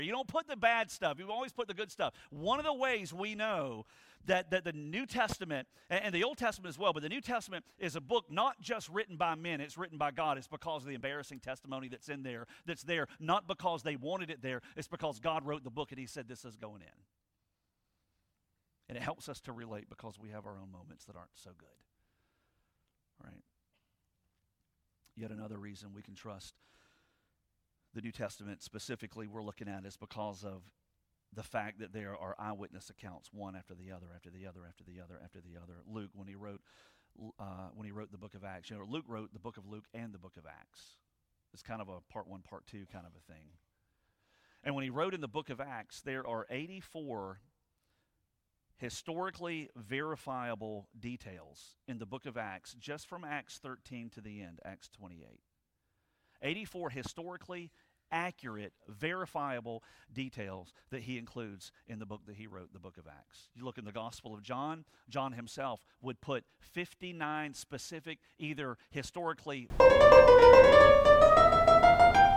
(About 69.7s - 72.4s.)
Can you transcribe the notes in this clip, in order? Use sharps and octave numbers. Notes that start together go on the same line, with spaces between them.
C5
C#5
D5
C5
B4
A#4
B4
C5
C#5
D5
C#5
D5
D#5
E5
E5
E5
F5
F5
G5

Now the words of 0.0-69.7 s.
You don't put the bad stuff. You always put the good stuff. One of the ways we know that, that the New Testament and the Old Testament as well, but the New Testament is a book not just written by men, it's written by God. It's because of the embarrassing testimony that's in there, that's there, not because they wanted it there, it's because God wrote the book and He said this is going in. And it helps us to relate because we have our own moments that aren't so good. Right? Yet another reason we can trust the New Testament specifically we're looking at is because of the fact that there are eyewitness accounts, one after the other, after the other, after the other, after the other. Luke, when he wrote, uh, when he wrote the book of Acts, you know, Luke wrote the book of Luke and the book of Acts. It's kind of a part one, part two kind of a thing. And when he wrote in the book of Acts, there are 84 historically verifiable details in the book of Acts, just from Acts 13 to the end, Acts 28. 84 historically accurate, verifiable details that he includes in the book that he wrote, the book of Acts. You look in the Gospel of John, John himself would put 59 specific, either historically